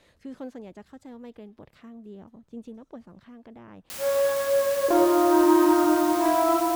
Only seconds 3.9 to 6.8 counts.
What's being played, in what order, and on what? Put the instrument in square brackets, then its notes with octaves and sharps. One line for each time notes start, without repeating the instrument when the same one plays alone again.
[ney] C#5
[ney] D#4 [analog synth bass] F4
[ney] E4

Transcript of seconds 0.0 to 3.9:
คือคนส่วนใหญ่จะเข้าใจว่าไมเกรนปวดข้างเดียว จริง ๆ แล้วปวดสองข้างก็ได้